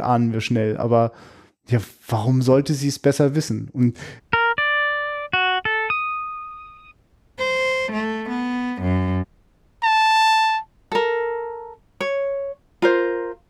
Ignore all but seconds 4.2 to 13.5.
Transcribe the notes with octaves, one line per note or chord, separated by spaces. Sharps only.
A#4
D5
F#4
A4
D#6
C5
A3
B3
F#2
A5
A4 A#4
C#5
F4 A#4 C5